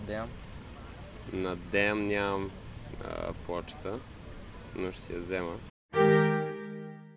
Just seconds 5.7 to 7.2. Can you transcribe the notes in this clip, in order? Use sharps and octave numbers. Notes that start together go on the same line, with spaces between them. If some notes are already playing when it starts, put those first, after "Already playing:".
D#3 G#3 G4 A#4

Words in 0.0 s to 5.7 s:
Деям. На DM нямам а, плочата, но ще си я взема.